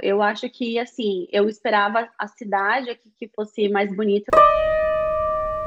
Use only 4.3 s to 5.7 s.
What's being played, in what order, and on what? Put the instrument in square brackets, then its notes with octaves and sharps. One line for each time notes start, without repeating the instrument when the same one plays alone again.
[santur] D5 D#5